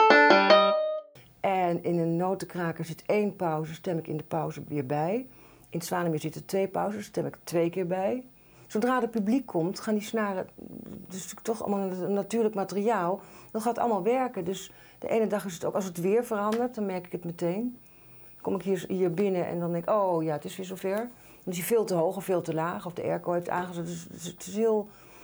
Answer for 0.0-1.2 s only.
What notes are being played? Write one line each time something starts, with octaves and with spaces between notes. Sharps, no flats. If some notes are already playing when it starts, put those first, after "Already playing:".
Already playing: A4
D4
G3
D#5